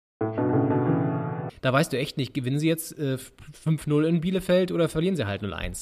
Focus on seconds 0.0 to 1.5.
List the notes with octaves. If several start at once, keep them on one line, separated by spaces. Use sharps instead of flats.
A2
G2 B2
B2
A2 C#3
B2 D3
C#3 E3